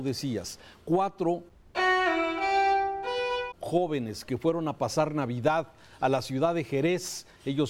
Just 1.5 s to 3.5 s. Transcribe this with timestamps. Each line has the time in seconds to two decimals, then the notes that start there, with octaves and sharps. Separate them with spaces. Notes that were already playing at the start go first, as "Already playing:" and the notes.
1.75 F#4
2.07 E4
2.39 G4
3.04 B4